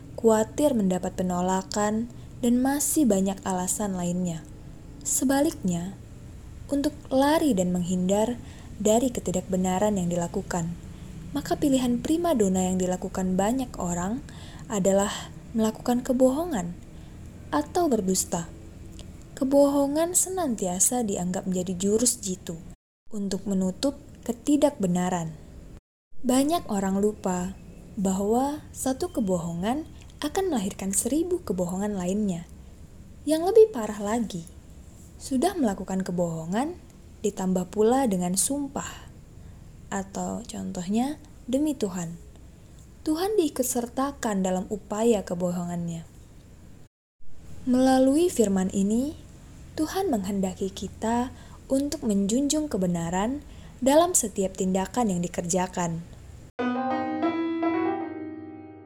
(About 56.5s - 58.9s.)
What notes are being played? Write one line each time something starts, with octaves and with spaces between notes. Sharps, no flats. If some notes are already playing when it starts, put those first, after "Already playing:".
B3
C4
D#4
E4
E4
F#4
G4
D#4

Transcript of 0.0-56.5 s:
khawatir mendapat penolakan, dan masih banyak alasan lainnya. Sebaliknya, untuk lari dan menghindar dari ketidakbenaran yang dilakukan, maka pilihan prima dona yang dilakukan banyak orang adalah melakukan kebohongan atau berdusta. Kebohongan senantiasa dianggap menjadi jurus jitu untuk menutup ketidakbenaran. Banyak orang lupa bahwa satu kebohongan akan melahirkan seribu kebohongan lainnya. Yang lebih parah lagi, sudah melakukan kebohongan ditambah pula dengan sumpah. Atau contohnya, demi Tuhan. Tuhan diikutsertakan dalam upaya kebohongannya. Melalui firman ini, Tuhan menghendaki kita untuk menjunjung kebenaran dalam setiap tindakan yang dikerjakan.